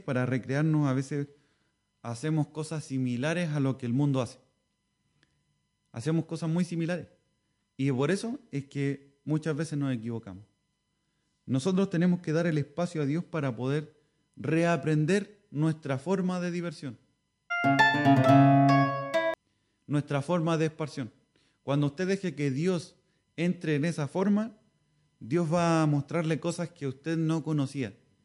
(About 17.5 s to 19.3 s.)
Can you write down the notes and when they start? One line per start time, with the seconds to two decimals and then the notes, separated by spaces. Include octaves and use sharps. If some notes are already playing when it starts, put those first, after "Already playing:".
Already playing: F5
17.64 C#3
17.79 A5
17.94 D3
18.05 C#3
18.16 C3
18.24 C#3 E5
18.69 C#5
19.14 E4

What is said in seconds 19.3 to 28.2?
nuestra forma de expansión. Cuando usted deje que Dios entre en esa forma, Dios va a mostrarle cosas que usted no conocía